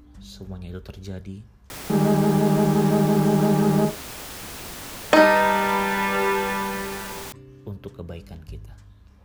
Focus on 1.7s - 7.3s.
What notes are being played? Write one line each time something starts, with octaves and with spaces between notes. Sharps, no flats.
D#3 G3 G#3
G3 D#4 B4 A5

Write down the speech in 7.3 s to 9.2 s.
untuk kebaikan kita.